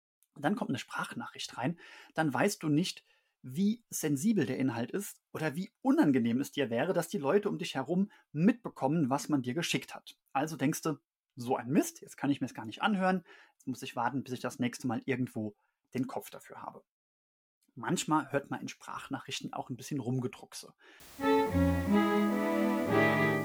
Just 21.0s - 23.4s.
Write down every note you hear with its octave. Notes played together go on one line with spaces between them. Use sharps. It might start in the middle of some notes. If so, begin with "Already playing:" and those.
C#4 A4
F2 C#4
G#3 E4 G#4
G#3 B3 D4 E4
A2 D#3 D4 E4 G4 G#4